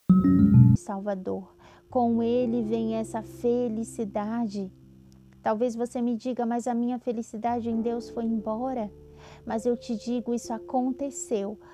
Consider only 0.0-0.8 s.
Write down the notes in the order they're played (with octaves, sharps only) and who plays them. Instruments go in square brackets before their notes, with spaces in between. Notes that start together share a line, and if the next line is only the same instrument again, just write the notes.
[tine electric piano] F#3
C#4
G#3
B2